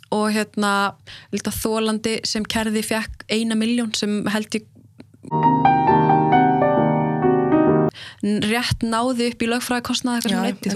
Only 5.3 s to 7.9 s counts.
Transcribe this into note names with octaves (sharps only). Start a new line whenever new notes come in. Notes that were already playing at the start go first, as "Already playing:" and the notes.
Already playing: D#3 G3 A#3 A#5
C3 A#5
G5
D#3 G3 A#3 A5
G5
C3 F#5
D5
D#3 G3 A#3
C3 F#4
D#4
D#3 G3 A#3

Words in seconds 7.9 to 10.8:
rétt náði upp í lögfræði kostnaði eitthvað Já, sem leyti, þú einmitt.